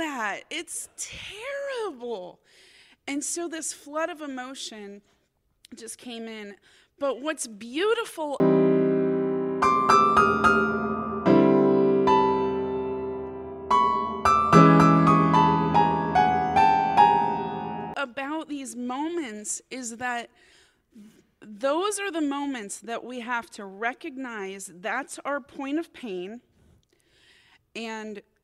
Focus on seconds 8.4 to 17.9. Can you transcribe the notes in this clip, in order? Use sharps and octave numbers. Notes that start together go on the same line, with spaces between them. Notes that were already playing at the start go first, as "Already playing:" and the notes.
Already playing: E3 G3 C4 D#4
C6 D6
D6 E6
D#6 F6
D#6 F6
D3 G3 C4 E4
A5 B5
B5 C#6
D6 E6
E3 G#3 C#4 D6 E6
D6 E6
C#6 D#6
A5 B5
G#5 A#5
F#5 G#5
G5 A5
G#5 A#5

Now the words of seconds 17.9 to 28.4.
about these moments is that those are the moments that we have to recognize that's our point of pain. And